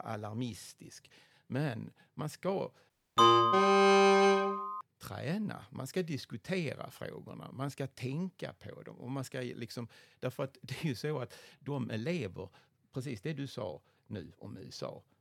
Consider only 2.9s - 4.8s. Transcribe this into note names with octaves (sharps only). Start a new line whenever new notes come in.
A#2 C6 D#6
G3